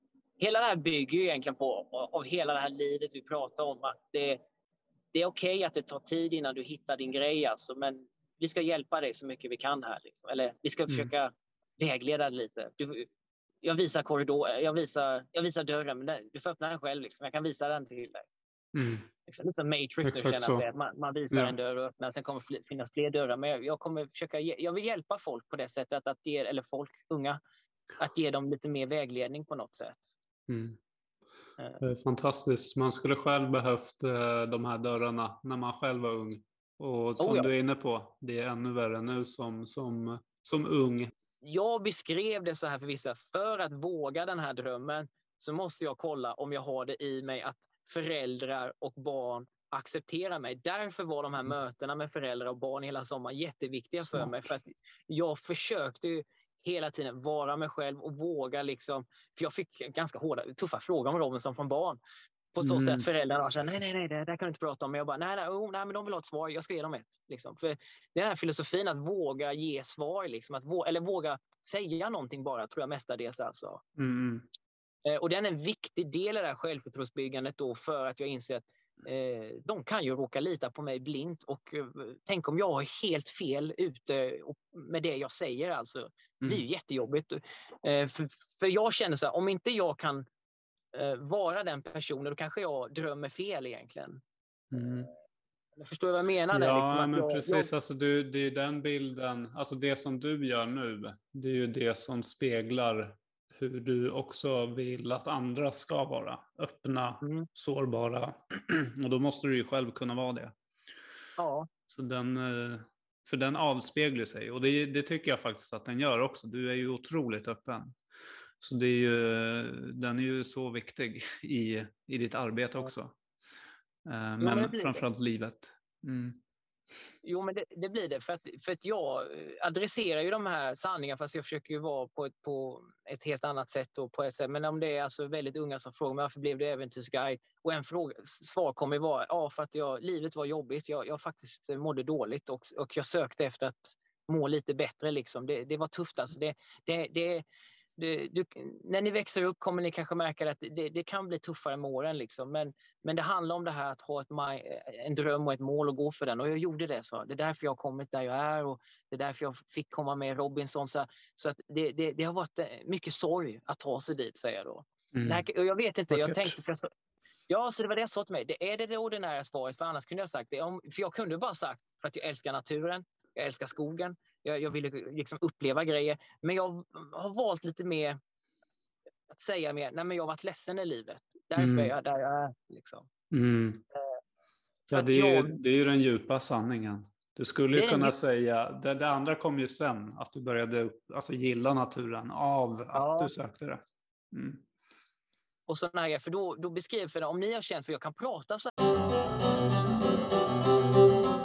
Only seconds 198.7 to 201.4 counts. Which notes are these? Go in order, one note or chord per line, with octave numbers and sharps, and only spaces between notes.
D3 G3 C4
F#2
E3 B3
B1
A2 F#3 B3 D4
B2
G3 D4 G4
A1
G2 F#3 C4
A2
E3 G3 D4 F#4
B2
G3 C4 E4
B2
G3 C4 G4
A2
F#3 C4